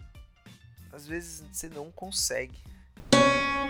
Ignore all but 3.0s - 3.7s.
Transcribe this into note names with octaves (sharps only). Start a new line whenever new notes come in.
C#4